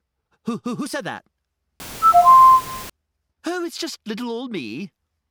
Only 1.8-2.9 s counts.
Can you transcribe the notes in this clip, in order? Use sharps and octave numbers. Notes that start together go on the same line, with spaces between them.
E6
F5
C6